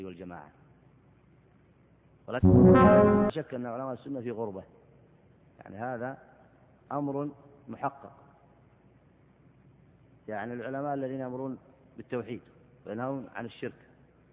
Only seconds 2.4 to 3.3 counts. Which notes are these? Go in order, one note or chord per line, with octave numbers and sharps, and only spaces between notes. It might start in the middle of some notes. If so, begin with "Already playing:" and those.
F#2
B2
F#3
C4
G#3